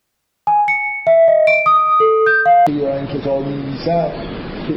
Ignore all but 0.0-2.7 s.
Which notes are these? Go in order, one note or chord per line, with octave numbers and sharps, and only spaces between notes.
G#5
C#7
E5
D#5
D7
D#6
A4
G6
F5